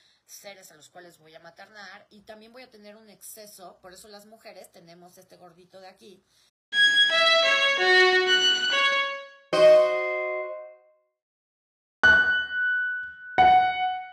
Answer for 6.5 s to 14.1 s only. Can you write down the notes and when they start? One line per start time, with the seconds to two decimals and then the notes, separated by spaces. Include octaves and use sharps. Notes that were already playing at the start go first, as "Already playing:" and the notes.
6.73 G#6
7.11 E5
7.44 C#5
7.79 F#4
8.27 F#6
8.72 C#5
9.53 F#4 C5 D#5
12.03 F#6
13.38 F#5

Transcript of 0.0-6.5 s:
seres a los cuales voy a maternar y también voy a tener un exceso, por eso las mujeres tenemos este gordito de aquí,